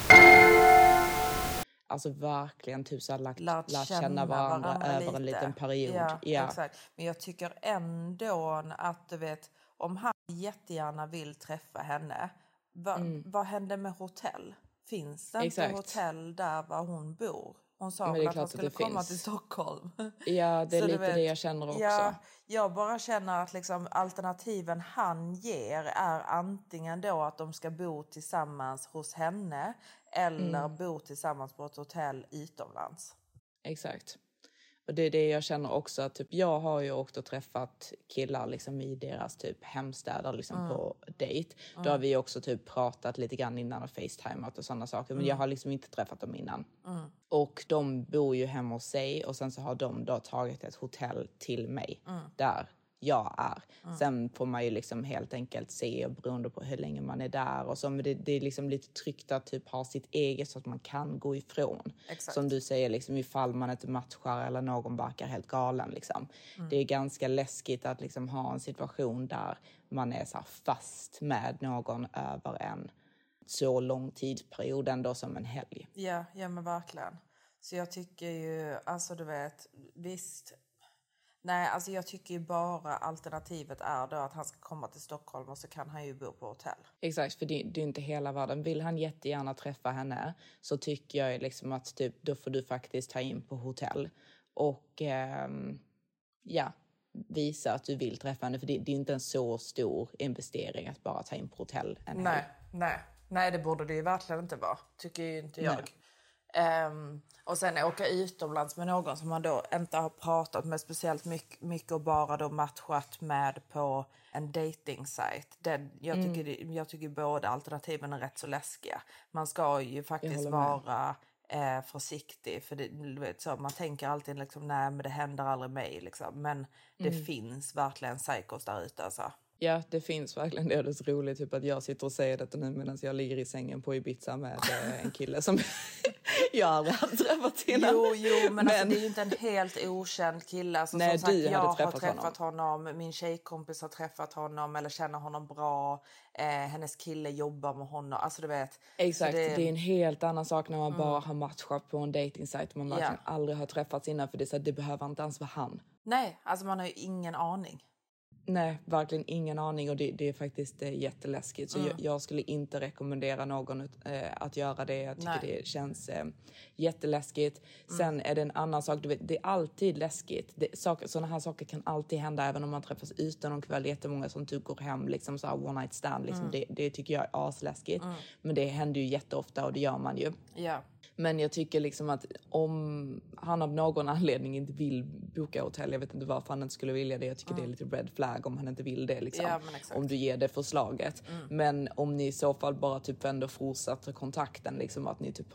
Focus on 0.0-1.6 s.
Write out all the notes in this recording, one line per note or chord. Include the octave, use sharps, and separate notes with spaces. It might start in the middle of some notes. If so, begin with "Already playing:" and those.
F4 A4 F#5 C7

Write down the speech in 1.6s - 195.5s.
alltså verkligen typ så här lagt, lärt lärt känna varandra, över en lite. liten period. Ja, Ja. Exakt. Men jag tycker ändå att du vet, om han jättegärna vill träffa henne, va, vad händer med hotell? Finns det inte Mm. Exakt. hotell där var hon bor? Hon sa väl att att skulle komma finns. till Stockholm. Ja, det är lite det jag känner också. Ja, jag bara känner att liksom alternativen han ger är antingen då att de ska bo tillsammans hos henne eller Mm. bo tillsammans på ett hotell utomlands. Exakt. Och det är det jag känner också. Att typ, jag har ju åkt och träffat killar liksom, i deras typ, hemstäder liksom, Mm. på dejt. Då Mm. har vi också typ, pratat lite grann innan och facetimat och sådana saker. Men Mm. jag har liksom inte träffat dem innan. Och de bor ju hemma hos sig och sen så har de då tagit ett hotell till mig där jag är. Sen får man ju liksom helt enkelt se beroende på hur länge man är där och så. Men det, det är liksom lite tryggt att typ ha sitt eget så att man kan gå ifrån. Exakt. Som du säger, liksom, ifall man inte matchar eller någon verkar helt galen. Liksom. Det är ganska läskigt att liksom ha en situation där man är så fast med någon över en så lång tidsperiod ändå som en helg. Ja, ja men verkligen. Så jag tycker ju, alltså du vet, visst. Nej, alltså jag tycker ju bara alternativet är då att han ska komma till Stockholm och så kan han ju bo på hotell. Exakt, för det, det är inte hela världen. Vill han jättegärna träffa henne så tycker jag liksom att typ, då får du faktiskt ta in på hotell och ehm, ja, visa att du vill träffa henne. För det, det är inte en så stor investering att bara ta in på hotell en. Nej, nej. Nej, det borde det ju verkligen inte vara, tycker inte jag. Nej. Ehm, och sen åka utomlands med någon som man då inte har pratat med speciellt mycket, mycket och bara då matchat med på en dating site. jag, tycker, det- jag tycker båda alternativen är rätt så läskiga. Man ska ju faktiskt vara eh, försiktig. För det, du vet, så, man tänker alltid liksom, nej men det händer aldrig mig. Liksom. Men det finns verkligen psykos där ute. Alltså. Ja, det finns verkligen det. Det är så roligt typ att jag sitter och säger detta nu medan jag ligger i sängen på Ibiza med eh, en kille som jag aldrig har träffat innan. Jo, jo, men, Alltså, det är ju inte en helt okänd kille. Alltså, Nej, som sagt, jag har träffat träffat honom. min tjejkompis har träffat honom eller känner honom bra. Eh, hennes kille jobbar med honom. Alltså du vet. Exakt, det... det- är en helt annan sak när man bara har matchat på en dejtingsajt och man verkligen aldrig har träffats innan för det, så att det behöver inte ens vara han. Nej, alltså man har ju ingen aning. Nej, verkligen ingen aning och det, det är faktiskt eh, jätteläskigt. Så jag, jag skulle inte rekommendera någon ut- eh, att göra det. Jag tycker Nej. det känns eh, jätteläskigt. Sen är det en annan sak, du vet, det är alltid läskigt. Det, saker, såna här saker kan alltid hända även om man träffas ute någon kväll. Jättemånga som typ går hem liksom så one night stand. Liksom. Det, det tycker jag är asläskigt. Men det händer ju jätteofta och det gör man ju. Ja. Men jag tycker liksom att om han av någon anledning inte vill boka hotell, jag vet inte varför han inte skulle vilja det. Jag tycker det är lite red flag om han inte vill det. Liksom, Ja. Mm. om du ger det förslaget. Men om ni i så fall bara typ ändå fortsätter kontakten, liksom att ni typ